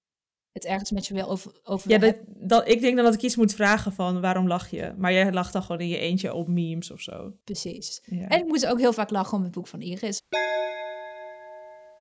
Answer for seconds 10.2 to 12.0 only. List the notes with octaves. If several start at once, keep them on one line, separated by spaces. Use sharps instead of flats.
F#4 D#5 A5 G#6 C7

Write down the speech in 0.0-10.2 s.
het ergens met je wil over, over Ja, dat, dat, ik denk dan dat ik iets moet vragen van waarom lach je? Maar jij lacht dan gewoon in je eentje op memes of zo. Precies. Ja. En ik moest ook heel vaak lachen om het boek van Iris.